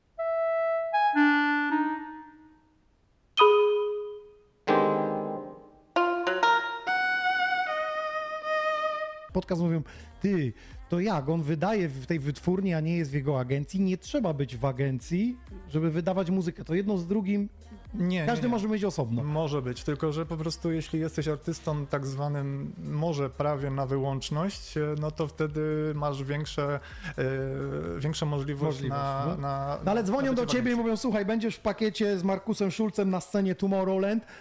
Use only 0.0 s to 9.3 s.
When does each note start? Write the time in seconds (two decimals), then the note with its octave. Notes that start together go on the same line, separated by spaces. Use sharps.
0.19 E5
0.93 G#5
1.15 D4
1.71 D#4
3.37 G#4 B5 D#6 D#7 G7
4.67 D3 D#3 G#3 B3 C4 G4
5.96 F4
6.27 F#3
6.43 A#4
6.87 F#5
7.69 D#5
8.44 D#5